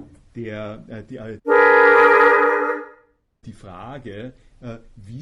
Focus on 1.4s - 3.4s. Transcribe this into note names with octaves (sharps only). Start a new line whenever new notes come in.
D4 G#4 A#4 B4